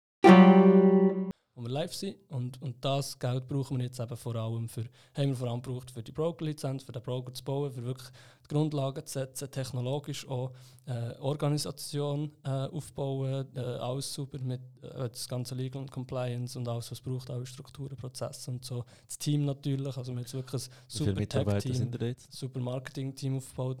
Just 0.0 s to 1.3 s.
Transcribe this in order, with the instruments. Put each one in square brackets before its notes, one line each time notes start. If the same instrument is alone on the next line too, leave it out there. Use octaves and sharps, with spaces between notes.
[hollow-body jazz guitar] F#3 G3 F4 G4